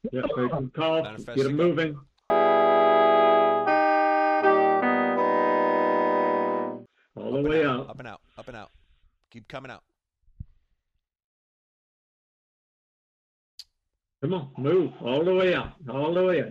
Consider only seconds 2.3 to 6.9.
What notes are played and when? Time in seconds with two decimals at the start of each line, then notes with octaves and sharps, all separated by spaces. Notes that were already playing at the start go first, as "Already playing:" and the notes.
Already playing: B2 G3 E4 G#4
3.66 D#4 G4
4.42 A#2 G3 D#4 G4
4.80 B3 D#4
5.18 B3 D#4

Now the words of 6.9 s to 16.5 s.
All the way out. Up and out, up and out. Keep coming out. Come on, move all the way out, all the way out.